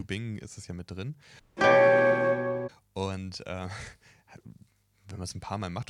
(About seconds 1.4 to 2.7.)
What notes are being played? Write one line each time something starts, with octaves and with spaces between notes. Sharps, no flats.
B2 G4 C#5